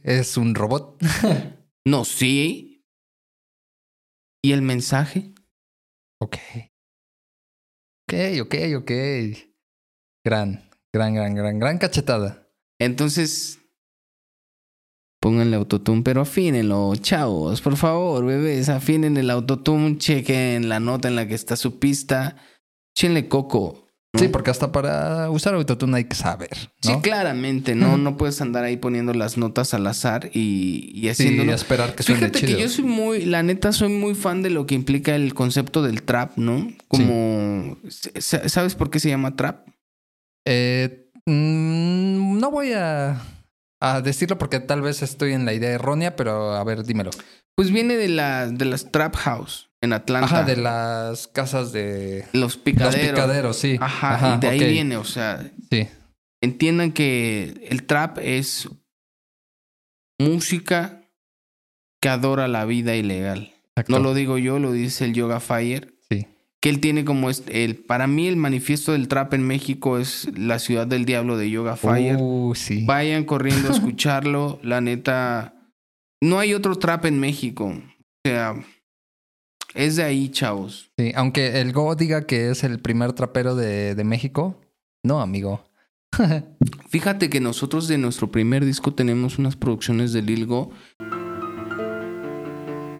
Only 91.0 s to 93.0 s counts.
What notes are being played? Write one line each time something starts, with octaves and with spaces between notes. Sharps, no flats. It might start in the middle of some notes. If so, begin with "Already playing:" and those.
Already playing: A2 F3 F6
F3 E6
A2
D#6
A2
F6
A3
F3
D3
D3
D3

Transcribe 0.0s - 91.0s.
Es un robot. No, sí. ¿Y el mensaje? ok. Ok, ok, ok. Gran, gran, gran, gran, gran cachetada. Entonces, pónganle autotune, pero afínenlo, chavos, por favor, bebés, afinen el autotune, chequen la nota en la que está su pista, chenle coco. ¿No? Sí, porque hasta para usar autotune hay que saber. Sí, ¿no? claramente, no, no puedes andar ahí poniendo las notas al azar y, y haciéndolo. esperar que suene Fíjate chido. que yo soy muy, la neta, soy muy fan de lo que implica el concepto del trap, ¿no? Como, sa- ¿sabes por qué se llama trap? Eh, mm, no voy a, a decirlo porque tal vez estoy en la idea errónea, pero a ver, dímelo. Pues viene de, la, de las trap house en Atlanta. Ajá, de las casas de los picaderos. los picaderos, sí. Ajá, y de ahí viene, o sea, Sí, entiendan que el trap es música que adora la vida ilegal. exacto. No lo digo yo, lo dice el Yoga Fire. Sí. Que él tiene como este, el, para mí el manifiesto del trap en México es la ciudad del diablo de Yoga Fire. Uh, sí. Vayan corriendo a escucharlo, la neta. No hay otro trap en México. O sea, es de ahí, chavos. Sí, Aunque el Go diga que es el primer trapero de, de México, no, amigo. Fíjate que nosotros de nuestro primer disco tenemos unas producciones de Lilgo